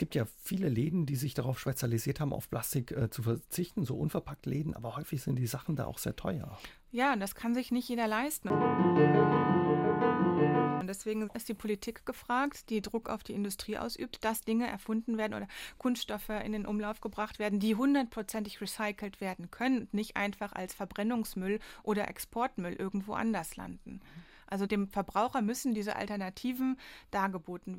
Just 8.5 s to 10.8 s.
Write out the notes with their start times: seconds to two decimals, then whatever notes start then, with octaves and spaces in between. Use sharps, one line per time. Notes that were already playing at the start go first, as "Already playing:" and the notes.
Already playing: D3 F3 G#3
8.61 B3
8.78 F3
8.96 D3
9.14 G#3
9.32 B3
9.49 F3
9.66 D3
9.84 G#3
10.01 B3
10.19 F3
10.37 D3
10.54 B3